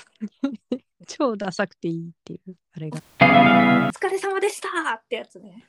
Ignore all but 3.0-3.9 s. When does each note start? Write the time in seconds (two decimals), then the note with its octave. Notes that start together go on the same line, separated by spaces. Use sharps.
3.21 C#3 E3 G3 B3 F5
3.34 E5
3.46 F5
3.60 E5